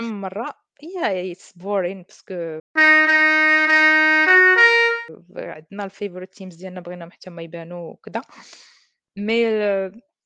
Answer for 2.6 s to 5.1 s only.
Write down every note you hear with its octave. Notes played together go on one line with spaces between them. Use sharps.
D#4
D#4
D#4
F#4
A#4